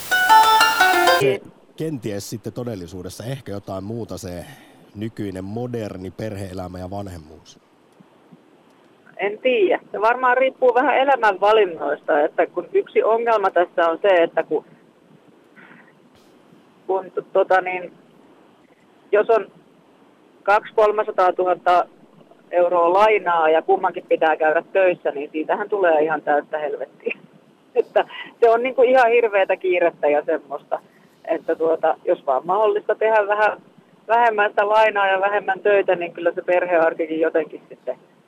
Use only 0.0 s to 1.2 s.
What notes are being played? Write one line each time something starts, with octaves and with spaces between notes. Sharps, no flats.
F#5
A4
A4
F6
F#4
F4
C5